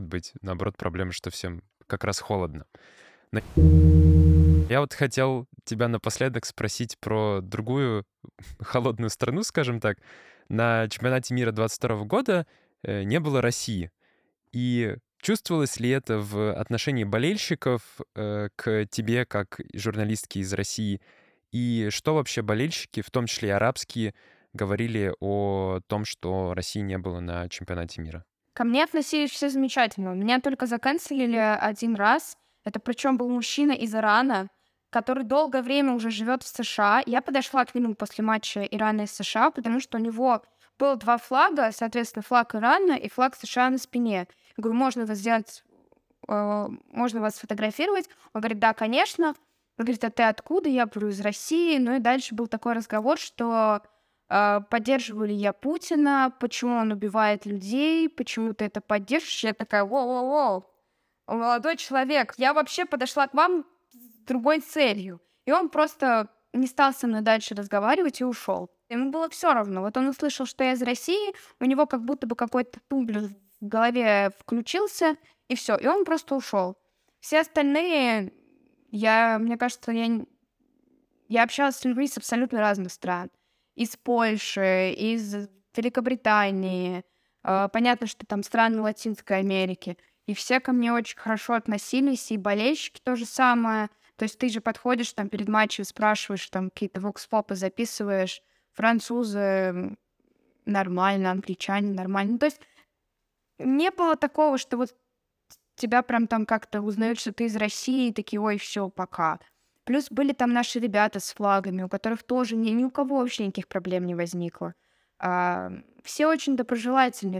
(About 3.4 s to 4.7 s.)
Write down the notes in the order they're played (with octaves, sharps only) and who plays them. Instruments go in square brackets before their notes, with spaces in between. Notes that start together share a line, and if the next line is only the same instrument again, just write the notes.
[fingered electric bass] E2 D#3